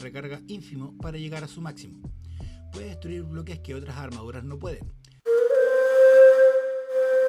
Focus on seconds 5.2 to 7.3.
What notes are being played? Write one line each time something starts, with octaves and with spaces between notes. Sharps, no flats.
A#4
B4
C#5
C5
C5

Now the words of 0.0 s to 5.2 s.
recarga ínfimo para llegar a su máximo. Puede destruir bloques que otras armaduras no pueden.